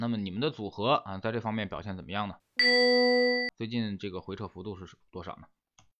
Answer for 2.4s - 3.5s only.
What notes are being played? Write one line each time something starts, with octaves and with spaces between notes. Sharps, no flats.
B3 B6